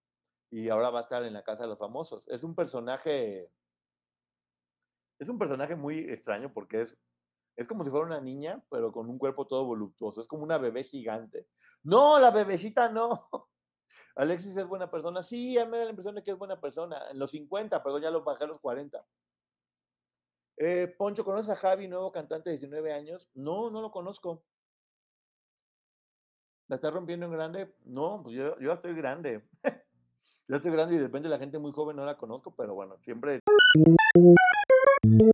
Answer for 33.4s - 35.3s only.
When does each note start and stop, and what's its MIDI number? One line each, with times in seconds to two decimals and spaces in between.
33.47 33.59 68
33.59 33.73 90
33.75 33.84 51
33.86 33.96 52
33.99 34.10 81
34.15 34.36 53
34.37 34.52 78
34.53 34.63 80
34.70 34.84 72
34.87 34.97 73
35.03 35.20 45
35.20 35.31 57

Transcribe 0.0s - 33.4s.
y ahora va a estar en la Casa de los Famosos. Es un personaje, es un personaje muy extraño porque es, es como si fuera una niña, pero con un cuerpo todo voluptuoso. Es como una bebé gigante. No, la bebecita no. Alexis es buena persona. Sí, a mí me da la impresión de que es buena persona. En los 50, perdón, ya lo bajé a los 40. Eh, Poncho, ¿conoces a Javi, nuevo cantante de 19 años? No, no lo conozco. ¿La está rompiendo en grande? No, pues yo, yo estoy grande. yo estoy grande y de la gente muy joven no la conozco, pero bueno, siempre